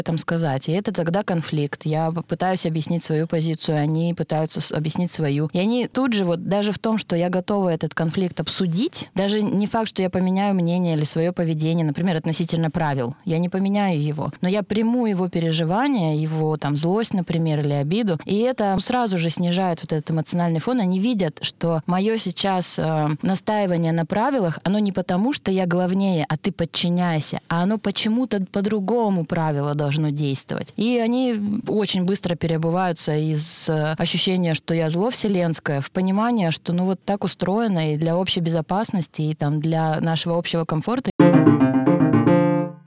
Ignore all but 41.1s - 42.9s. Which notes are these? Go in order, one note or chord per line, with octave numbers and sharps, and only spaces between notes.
D3 F3
C3 D#3
A#2 D3
C3
C3
D3 F3
C3 D#3
A#2 D3
D3 F3